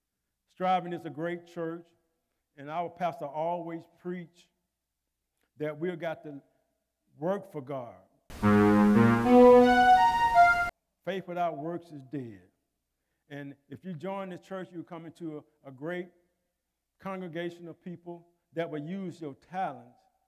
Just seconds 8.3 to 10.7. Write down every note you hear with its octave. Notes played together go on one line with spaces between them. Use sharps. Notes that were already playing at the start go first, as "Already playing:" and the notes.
G#2
A#2
B3
F#5
A#5
F5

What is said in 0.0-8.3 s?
Striving is a great church, and our pastor always preach that we've got to work for God.